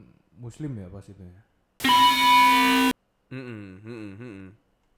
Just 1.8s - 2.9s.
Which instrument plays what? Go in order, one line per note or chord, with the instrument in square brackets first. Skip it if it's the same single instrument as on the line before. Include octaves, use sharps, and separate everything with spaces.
[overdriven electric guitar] C4 B5